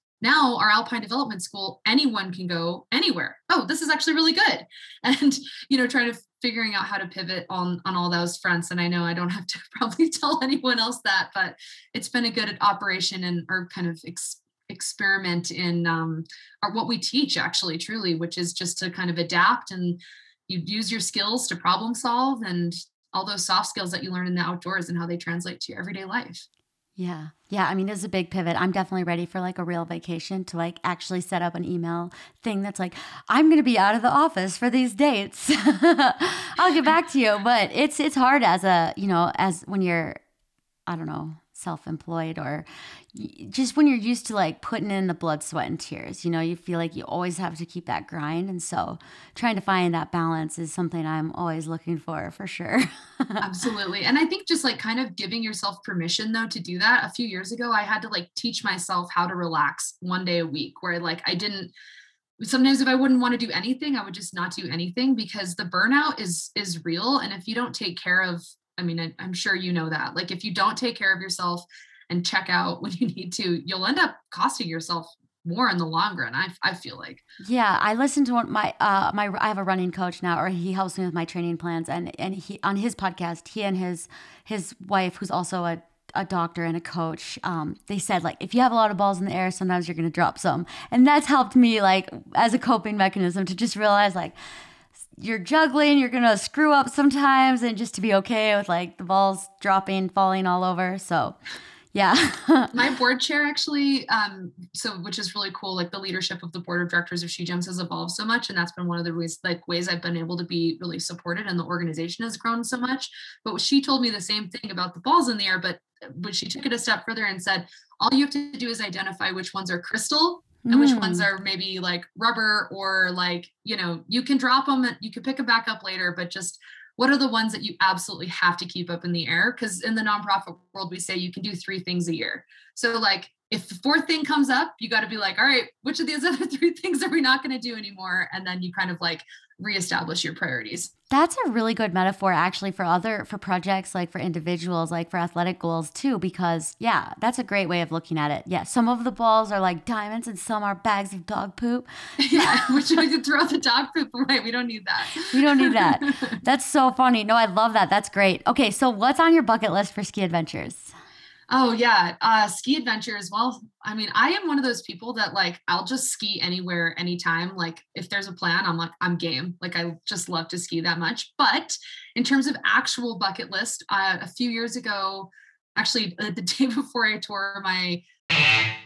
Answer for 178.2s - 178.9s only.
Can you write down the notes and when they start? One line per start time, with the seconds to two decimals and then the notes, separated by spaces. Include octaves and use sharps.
178.31 E3
178.37 D3
178.42 A2